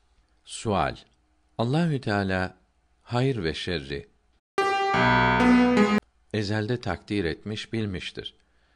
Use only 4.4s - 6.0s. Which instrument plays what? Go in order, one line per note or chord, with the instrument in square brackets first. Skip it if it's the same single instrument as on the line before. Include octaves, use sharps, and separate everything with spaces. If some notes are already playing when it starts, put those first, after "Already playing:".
[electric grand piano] G4
B1
B3
G#3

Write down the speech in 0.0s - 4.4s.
Sual: Allahü Teala hayır ve şerri